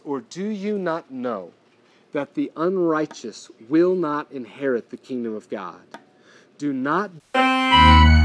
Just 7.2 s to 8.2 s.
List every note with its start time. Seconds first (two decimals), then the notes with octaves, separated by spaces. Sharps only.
7.35 C4
7.71 D#2 B5 F#6 C#7